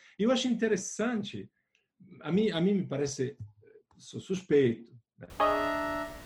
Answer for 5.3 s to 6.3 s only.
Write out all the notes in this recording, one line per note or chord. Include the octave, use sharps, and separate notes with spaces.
D4 G#4 C#5 D#5 E5 A#5